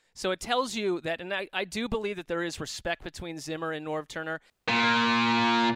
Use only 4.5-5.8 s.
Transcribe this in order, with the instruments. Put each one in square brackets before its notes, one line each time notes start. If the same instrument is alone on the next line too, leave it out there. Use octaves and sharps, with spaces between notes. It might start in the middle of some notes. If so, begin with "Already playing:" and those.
[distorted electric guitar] A#2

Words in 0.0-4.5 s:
So it tells you that, and I, I do believe that there is respect between Zimmer and Norv Turner.